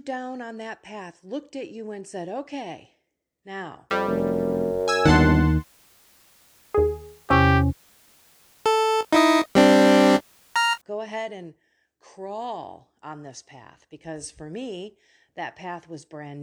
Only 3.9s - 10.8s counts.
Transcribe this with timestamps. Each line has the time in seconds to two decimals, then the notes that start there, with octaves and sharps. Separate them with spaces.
3.91 F2 G3
4.08 F1 F#2
4.88 G#5 E6
5.05 G1 D#2 D#3 F#5 A5 C6
6.74 D#2 G#4
7.30 E2 C3 C#4 G4 C#6
8.66 A4
9.13 D#4 E4 D#5
9.55 G3 C4 D4
10.56 A#5 F6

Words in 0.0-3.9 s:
down on that path, looked at you and said, okay, now